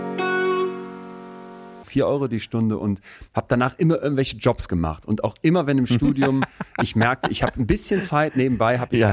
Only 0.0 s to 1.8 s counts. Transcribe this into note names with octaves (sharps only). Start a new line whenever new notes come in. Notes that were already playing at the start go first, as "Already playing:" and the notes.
Already playing: C#3 F#3 A#3
F#4